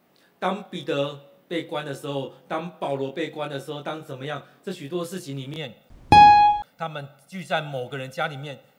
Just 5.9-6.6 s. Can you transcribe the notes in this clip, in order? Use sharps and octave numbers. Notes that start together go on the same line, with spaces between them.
G#5